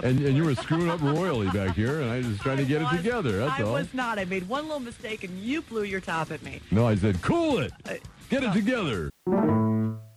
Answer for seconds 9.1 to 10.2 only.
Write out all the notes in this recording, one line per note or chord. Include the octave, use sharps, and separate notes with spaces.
F#3
G3
A3
D#3
A2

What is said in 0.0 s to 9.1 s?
and, and you were screwing up royally back here, and I was trying to get I it together. That's I all. was not. I made one little mistake, and you blew your top at me. No, I said, cool it, Uh, get it oh, together.